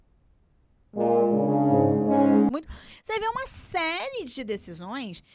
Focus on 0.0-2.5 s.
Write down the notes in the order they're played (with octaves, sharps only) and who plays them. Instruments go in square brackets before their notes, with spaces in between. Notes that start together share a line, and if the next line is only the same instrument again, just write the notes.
[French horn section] A#2 [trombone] G#3
[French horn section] C#3 [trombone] D4
[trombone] G#2
[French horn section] G#2 C#4 [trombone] G#3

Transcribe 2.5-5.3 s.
muito, muito. Você vê uma série de decisões